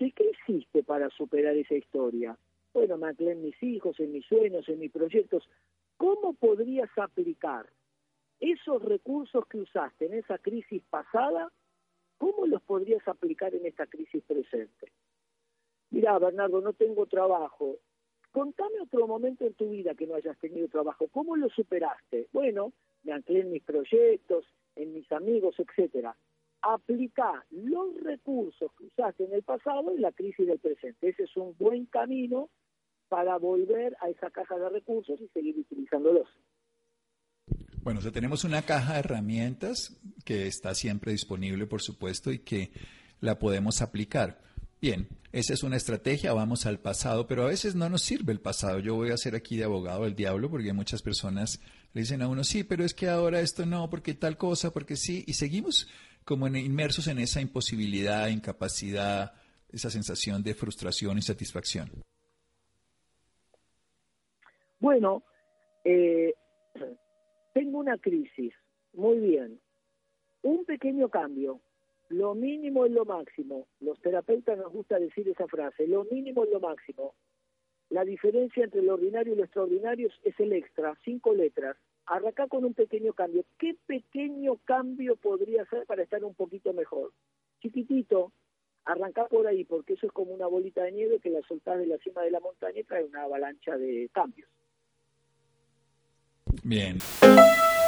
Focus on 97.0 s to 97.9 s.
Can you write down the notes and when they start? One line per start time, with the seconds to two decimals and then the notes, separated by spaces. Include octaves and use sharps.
97.22 G#3 C4
97.37 E5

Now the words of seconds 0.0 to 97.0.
¿y qué hiciste para superar esa historia? Bueno, me anclé en mis hijos, en mis sueños, en mis proyectos. ¿Cómo podrías aplicar esos recursos que usaste en esa crisis pasada? ¿Cómo los podrías aplicar en esta crisis presente? Mira, Bernardo, no tengo trabajo. Contame otro momento en tu vida que no hayas tenido trabajo. ¿Cómo lo superaste? Bueno, me anclé en mis proyectos, en mis amigos, etcétera aplicar los recursos que usaste en el pasado en la crisis del presente. Ese es un buen camino para volver a esa caja de recursos y seguir utilizándolos. Bueno, tenemos una caja de herramientas que está siempre disponible, por supuesto, y que la podemos aplicar. Bien, esa es una estrategia, vamos al pasado, pero a veces no nos sirve el pasado. Yo voy a ser aquí de abogado del diablo porque muchas personas le dicen a uno, sí, pero es que ahora esto no, porque tal cosa, porque sí, y seguimos como inmersos en esa imposibilidad, incapacidad, esa sensación de frustración y satisfacción. Bueno, eh, tengo una crisis, muy bien. Un pequeño cambio, lo mínimo es lo máximo. Los terapeutas nos gusta decir esa frase, lo mínimo es lo máximo. La diferencia entre lo ordinario y lo extraordinario es el extra, cinco letras. Arranca con un pequeño cambio. ¿Qué pequeño cambio podría ser para estar un poquito mejor? Chiquitito, Arrancá por ahí, porque eso es como una bolita de nieve que la soltás de la cima de la montaña y trae una avalancha de cambios. Bien,